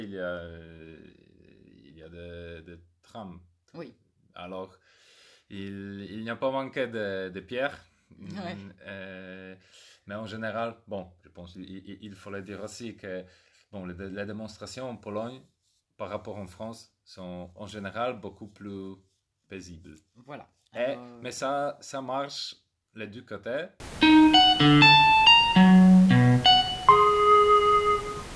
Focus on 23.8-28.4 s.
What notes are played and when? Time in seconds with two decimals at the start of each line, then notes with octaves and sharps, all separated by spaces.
24.03 D#4
24.34 F#5
24.60 D3
24.82 A5
25.27 A#5
25.56 F#3
26.11 B2
26.46 F#5
26.89 G#4 C6